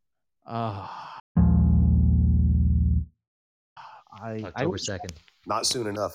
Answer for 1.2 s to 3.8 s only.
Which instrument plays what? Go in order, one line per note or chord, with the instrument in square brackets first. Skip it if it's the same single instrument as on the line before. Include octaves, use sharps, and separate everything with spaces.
[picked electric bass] A#1 D#2 F3 G#3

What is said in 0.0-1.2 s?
Uh,